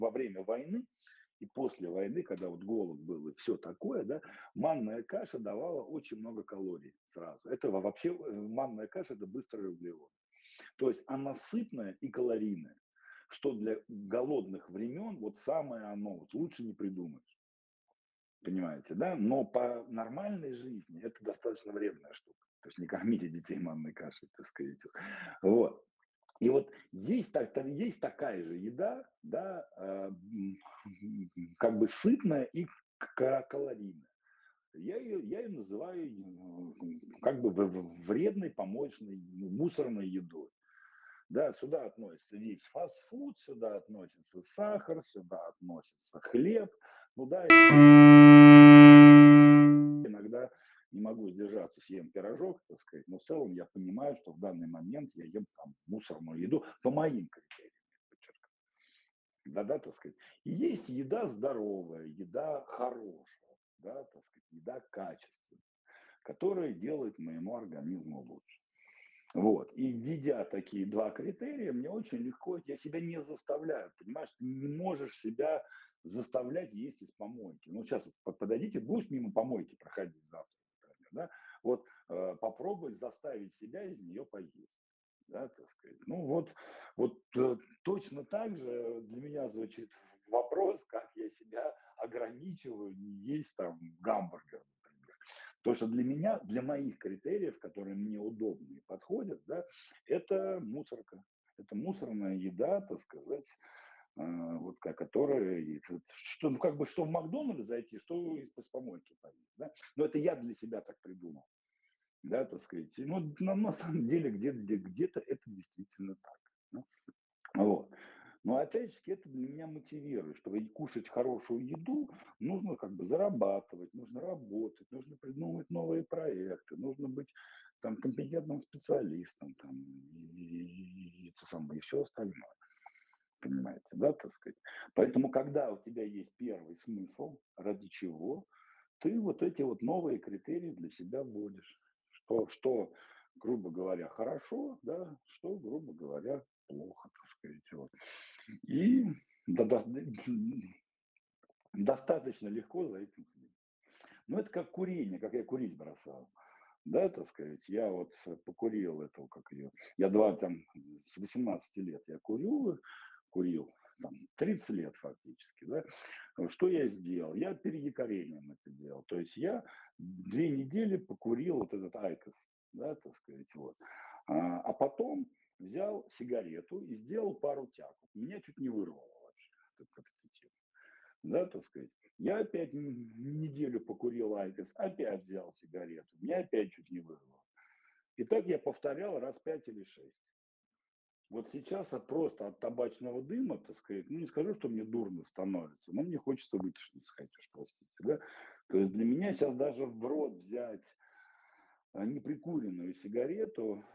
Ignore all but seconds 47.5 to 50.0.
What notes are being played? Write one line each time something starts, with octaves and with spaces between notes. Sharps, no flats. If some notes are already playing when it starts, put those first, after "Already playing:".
Already playing: E4
D3